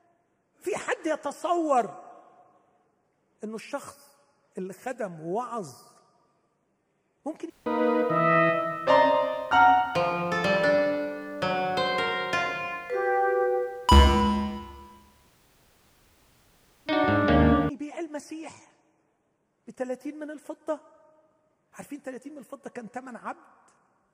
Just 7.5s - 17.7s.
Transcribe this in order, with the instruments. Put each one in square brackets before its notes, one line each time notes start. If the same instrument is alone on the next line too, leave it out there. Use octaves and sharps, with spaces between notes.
[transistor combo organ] A#3 D#4 B4
[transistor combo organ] E3 [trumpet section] D#5 E5
[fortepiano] C5 D5 D#5 A#5 C6
F#5 A#5 F6
[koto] F3
A4
G3
D4
F#3
C5
A#4
F4
[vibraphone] F#4 B4 [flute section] G4
[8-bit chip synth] C#2 B5
[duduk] D4 [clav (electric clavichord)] D#4 F#4
[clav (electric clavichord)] G#2
D#2 A#3 C#4